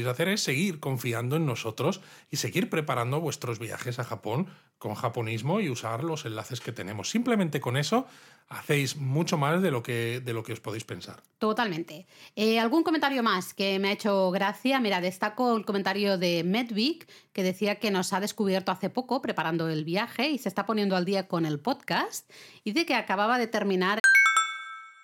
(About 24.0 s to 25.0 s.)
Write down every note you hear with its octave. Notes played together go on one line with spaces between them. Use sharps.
G6
C#7
E6
E6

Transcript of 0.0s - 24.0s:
hacer es seguir confiando en nosotros y seguir preparando vuestros viajes a Japón con japonismo y usar los enlaces que tenemos. Simplemente con eso hacéis mucho más de lo que, de lo que os podéis pensar. Totalmente. Eh, ¿Algún comentario más que me ha hecho gracia? Mira, destaco el comentario de Medvic, que decía que nos ha descubierto hace poco preparando el viaje y se está poniendo al día con el podcast. Y dice que acababa de terminar